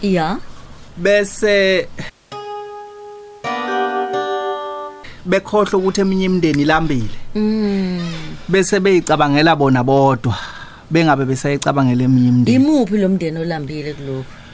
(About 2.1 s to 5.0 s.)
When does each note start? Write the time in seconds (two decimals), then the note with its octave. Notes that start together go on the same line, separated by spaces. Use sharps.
2.32 G#4
3.44 A#3 B3 D4
3.68 G4 F#5
4.13 D4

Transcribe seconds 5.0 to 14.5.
bekhohle ukuthi eminye imindeni ilambile. Mm. Bese beyicabangela bona bodwa bengabe besayicabangela eminye imindeni. Imuphi lo mndeni olambile kuloko